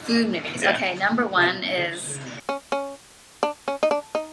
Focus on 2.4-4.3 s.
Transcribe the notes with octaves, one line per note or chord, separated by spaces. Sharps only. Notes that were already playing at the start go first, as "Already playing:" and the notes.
C#4
C#4
D4
C#4
D#4
D4
D#4